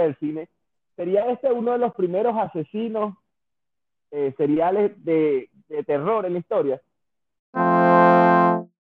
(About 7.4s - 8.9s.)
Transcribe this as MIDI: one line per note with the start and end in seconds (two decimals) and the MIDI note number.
7.56 8.56 53
7.56 8.56 57
7.56 8.56 60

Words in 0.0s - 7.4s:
del cine, ¿sería este uno de los primeros asesinos eh, seriales de, de terror en la historia?